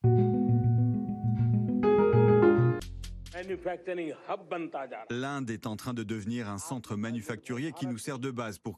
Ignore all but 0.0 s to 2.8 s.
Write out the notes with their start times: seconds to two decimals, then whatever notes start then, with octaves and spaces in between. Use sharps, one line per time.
0.04 A#2 F#4
0.18 G#3
0.34 B3
0.48 A#2
0.64 A#2
0.78 B3
0.94 G#3
1.09 G#3
1.23 A#2
1.39 A#2
1.53 G#3
1.68 B3
1.83 G#3 G#4
1.98 G#3 A#4
2.13 A#2 G#4
2.28 G#3 G#4
2.42 D4 F4
2.58 B2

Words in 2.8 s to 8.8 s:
L'Inde est en train de devenir un centre manufacturier qui nous sert de base pour